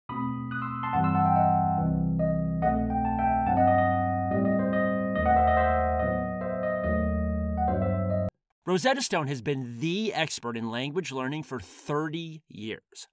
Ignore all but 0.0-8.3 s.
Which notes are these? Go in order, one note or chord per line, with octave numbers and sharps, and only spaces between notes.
B2 A3 C4 B5 D#6
D#6 F#6
C6 E6
A5 C6
G2 E3 G3 C4 F#5 A5
C6 E6
F#5 A5
E5 G5
D#5 F#5
C2 C3 E3 G3 C4
D#5
C2 B2 A3 C4 D#5 F#5
G5
A5
E5 G5
G2 F#3 C4 F#5 A5
D#5 F#5
D#5
D#5
A2 G3 C4 D#5
D#5
C5
D#5
D#2 D#3 A3 D#5
D#5 F#5
C5 E5
D#5
C5 E5
A2 F#3 B3 D#5
C5 E5
D#5
D#2 D#3 F#3 A3 D#5
F#5
G2 F#3 B3 C5 E5
C5 E5
D#5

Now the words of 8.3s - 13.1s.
Rosetta Stone has been the expert in language learning for 30 years.